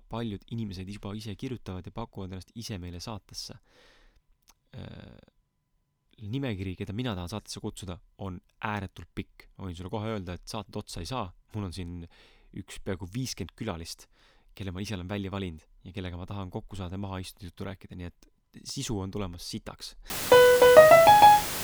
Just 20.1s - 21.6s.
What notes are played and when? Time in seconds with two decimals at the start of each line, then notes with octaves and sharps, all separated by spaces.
20.32 B4
20.62 B4
20.77 D#5
20.91 E5
21.07 G#5
21.22 G#5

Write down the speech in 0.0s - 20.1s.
paljud inimesed juba ise kirjutavad ja pakuvad ennast ise meile saatesse äh, nimekiri, keda mina tahan saatesse kutsuda, on ääretult pikk. ma võin sulle kohe öelda, et saated otsa ei saa, mul on siin üks peaaegu viiskümmend külalist, kelle ma ise olen välja valinud ja kellega ma tahan kokku saada maha istuda, juttu rääkida, nii et sisu on tulemas sitaks.